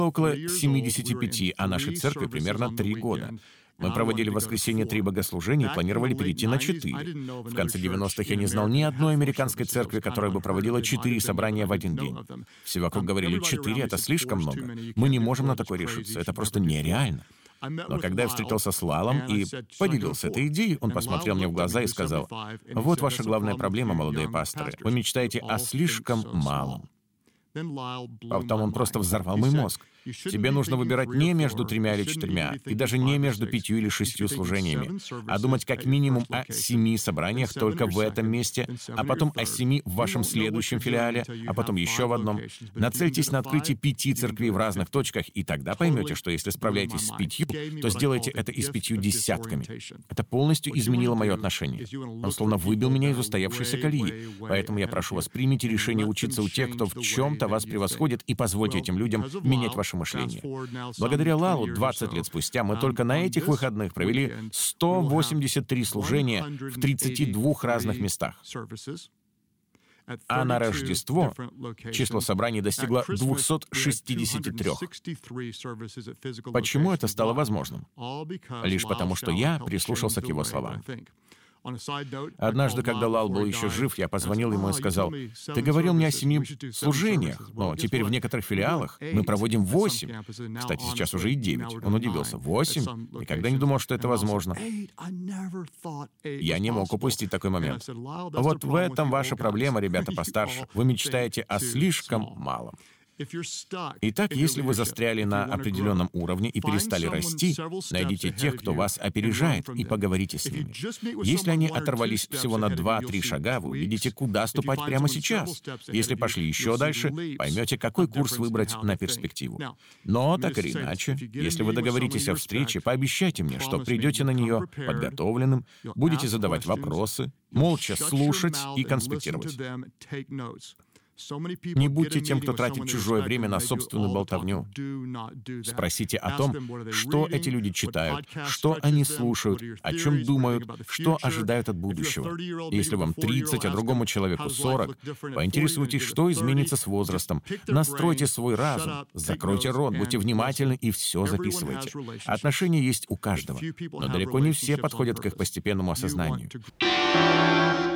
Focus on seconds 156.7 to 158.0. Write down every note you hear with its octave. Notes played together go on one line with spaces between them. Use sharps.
D4 E4 F4 G4 F#5
E3 C#4 G5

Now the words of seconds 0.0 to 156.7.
около 75, а нашей церкви примерно 3 года. Мы проводили в воскресенье три богослужения и планировали перейти на четыре. В конце 90-х я не знал ни одной американской церкви, которая бы проводила четыре собрания в один день. Все вокруг говорили, четыре— это слишком много. Мы не можем на такое решиться, это просто нереально. Но когда я встретился с Лалом и поделился этой идеей, он посмотрел мне в глаза и сказал, «Вот ваша главная проблема, молодые пасторы. Вы мечтаете о слишком малом». А потом он просто взорвал мой мозг. Тебе нужно выбирать не между тремя или четырьмя, и даже не между пятью или шестью служениями, а думать как минимум о семи собраниях только в этом месте, а потом о семи в вашем следующем филиале, а потом еще в одном. Нацельтесь на открытие пяти церквей в разных точках, и тогда поймете, что если справляетесь с пятью, то сделайте это и с пятью десятками. Это полностью изменило мое отношение. Он словно выбил меня из устоявшейся колеи. Поэтому я прошу вас, примите решение учиться у тех, кто в чем-то вас превосходит, и позвольте этим людям менять ваше мышление. Благодаря Лалу 20 лет спустя мы только на этих выходных провели 183 служения в 32 разных местах. А на Рождество число собраний достигло 263. Почему это стало возможным? Лишь потому, что я прислушался к его словам. Однажды, когда Лал был еще жив, я позвонил ему и сказал, «Ты говорил мне о семи служениях, но теперь в некоторых филиалах мы проводим восемь. Кстати, сейчас уже и девять». Он удивился. «Восемь? Никогда не думал, что это возможно». Я не мог упустить такой момент. Вот в этом ваша проблема, ребята постарше. Вы мечтаете о слишком малом. Итак, если вы застряли на определенном уровне и перестали расти, найдите тех, кто вас опережает, и поговорите с ними. Если они оторвались всего на 2-3 шага, вы увидите, куда ступать прямо сейчас. Если пошли еще дальше, поймете, какой курс выбрать на перспективу. Но, так или иначе, если вы договоритесь о встрече, пообещайте мне, что придете на нее подготовленным, будете задавать вопросы, молча слушать и конспектировать. Не будьте тем, кто тратит чужое время на собственную болтовню. Спросите о том, что эти люди читают, что они слушают, о чем думают, что ожидают от будущего. Если вам 30, а другому человеку 40, поинтересуйтесь, что изменится с возрастом. Настройте свой разум, закройте рот, будьте внимательны и все записывайте. Отношения есть у каждого, но далеко не все подходят к их постепенному осознанию.